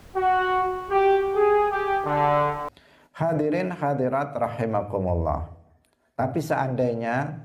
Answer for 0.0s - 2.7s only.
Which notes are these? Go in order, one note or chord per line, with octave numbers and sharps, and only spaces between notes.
F#4
G4
G#4
G4
D3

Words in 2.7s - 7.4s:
Hadirin hadirat rahimakumullah. Tapi seandainya